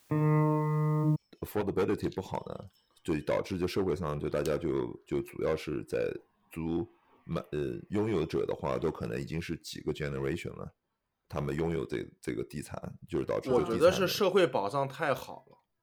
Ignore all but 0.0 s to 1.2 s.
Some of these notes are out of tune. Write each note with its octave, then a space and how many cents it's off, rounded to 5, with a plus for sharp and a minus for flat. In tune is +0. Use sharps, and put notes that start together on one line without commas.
D#3 -35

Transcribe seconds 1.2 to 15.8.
affordability 不好呢，就导致就社会上就大家就就主要是在租 买呃拥有者的话，都可能已经是几个 generation 了，他们拥有这这个地产，就是导致我觉得是社会保障太好了。